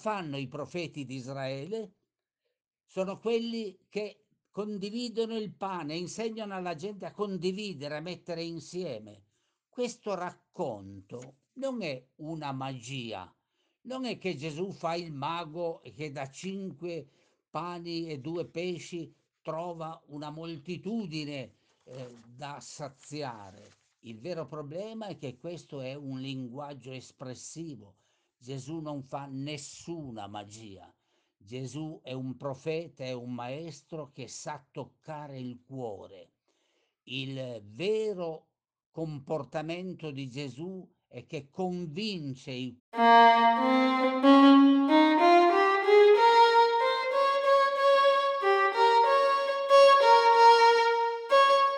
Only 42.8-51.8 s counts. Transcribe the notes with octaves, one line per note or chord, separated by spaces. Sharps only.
A#3
C4
C#4
D#4
F4
G4
G#4
A#4
C5
C#5
C#5
C#5
G4
A#4
C#5
C#5
A#4
A#4
C#5